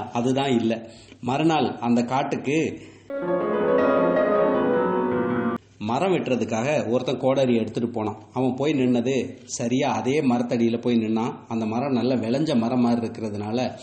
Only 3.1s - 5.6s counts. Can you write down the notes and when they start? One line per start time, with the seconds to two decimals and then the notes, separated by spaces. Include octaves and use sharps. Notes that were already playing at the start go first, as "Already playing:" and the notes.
Already playing: C#4 C#5
3.22 F3
3.28 C#5
3.40 G#3
3.53 B4
3.59 F2
3.68 C#5
3.78 C#4 D#5
3.97 F3 C#5
4.16 G#3 D#5
4.35 F2 C#5
4.54 A#2 B4
4.73 F#3
4.92 B3
5.11 A#2
5.30 A#2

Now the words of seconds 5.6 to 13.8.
மரம் வெட்டுறதுக்காக ஒருத்தன் கோடரி எடுத்துட்டு போனான். அவன் போய் நின்னது சரியா அதே மரத்தடியில் போய் நின்னான். அந்த மரம் நல்ல விளைஞ்ச மரம் மாதிரி இருக்கிறதுனால